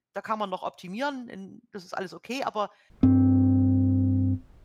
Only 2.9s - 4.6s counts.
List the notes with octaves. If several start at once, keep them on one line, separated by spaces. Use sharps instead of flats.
G2 C4